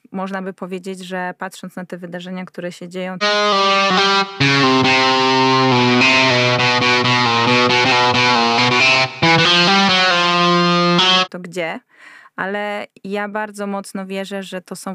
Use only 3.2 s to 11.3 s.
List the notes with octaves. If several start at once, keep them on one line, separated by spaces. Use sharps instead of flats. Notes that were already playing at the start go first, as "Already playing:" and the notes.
Already playing: G#3
G3
F#3
G3
C#3
C3
C3
B2
C3
B2
B2
B2
B2
A#2
B2
B2
C3
B2
B2
A#2
B2
B2
C3
E3
E3
F3
G3
F#3
F3
F#3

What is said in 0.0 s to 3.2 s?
można by powiedzieć, że patrząc na te wydarzenia, które się dzieją,